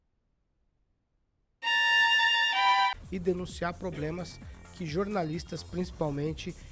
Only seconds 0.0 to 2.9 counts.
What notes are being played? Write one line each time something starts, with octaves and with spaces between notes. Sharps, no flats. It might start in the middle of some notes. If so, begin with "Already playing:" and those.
A#5 A6
G5 B5